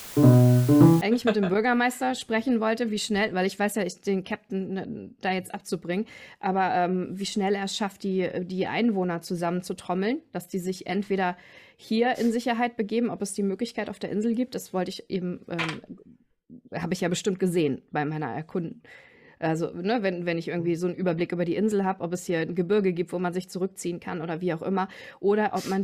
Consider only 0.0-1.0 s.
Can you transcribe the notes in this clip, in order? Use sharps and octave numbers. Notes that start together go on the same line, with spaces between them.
D3
B2
D3
E3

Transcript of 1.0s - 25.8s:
eigentlich mit dem Bürgermeister sprechen wollte, wie schnell, weil ich weiß ja, ich den Captain ne, da jetzt abzubringen, aber ähm, wie schnell er es schafft, die, die Einwohner zusammenzutrommeln, dass die sich entweder hier in Sicherheit begeben, ob es die Möglichkeit auf der Insel gibt, das wollte ich eben, ähm, habe ich ja bestimmt gesehen bei meiner Erkunden. Also, ne, wenn, wenn ich irgendwie so einen Überblick über die Insel habe, ob es hier ein Gebirge gibt, wo man sich zurückziehen kann oder wie auch immer, oder ob man